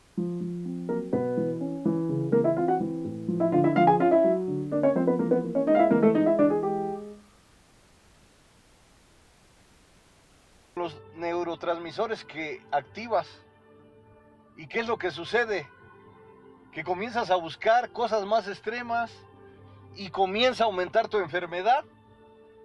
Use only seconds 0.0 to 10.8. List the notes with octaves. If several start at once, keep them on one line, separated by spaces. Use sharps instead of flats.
F3
F3
C4
F#3 A#3 A#4
B2 B3 B4
E3
C#4
E3
C#3
E3 A#3 A#4
E4 E5
C4 F4 F5
F#4 F#5
E3
A2
F3
E4 E5
D3 F4 F5
E4 E5
F3 F4 F5
G#4 G#5
C#4 F4 F5
E4 E5
F#3
D3
A#3 D4 D5
C#4 C#5
F3 C4 C5
B3 B4
E3 A#3 A#4
B3 B4
A#3
C#4 C#5
G#3 D#4 D#5
F5
E4 E5
E3 A#3 A#4
A3 A4
G#3 D#4 D#5
E4 E5
E3 D4 D5
G#4
G#3 G4